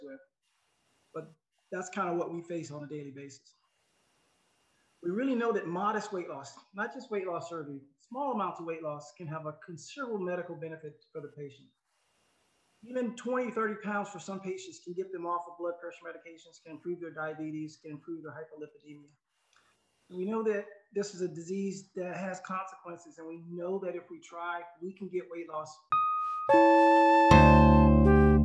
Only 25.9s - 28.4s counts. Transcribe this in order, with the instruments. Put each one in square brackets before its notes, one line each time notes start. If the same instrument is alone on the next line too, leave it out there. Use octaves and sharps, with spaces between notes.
[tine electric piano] D#6
[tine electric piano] E4 C#5 [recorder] A5
[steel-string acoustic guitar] D2 C5
[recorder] G4